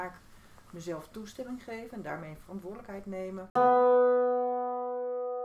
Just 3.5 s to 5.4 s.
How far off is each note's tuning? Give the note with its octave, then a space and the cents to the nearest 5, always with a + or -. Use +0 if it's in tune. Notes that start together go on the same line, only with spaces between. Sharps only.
B3 +5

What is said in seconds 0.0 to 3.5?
ik mezelf toestemming geven en daarmee verantwoordelijkheid nemen.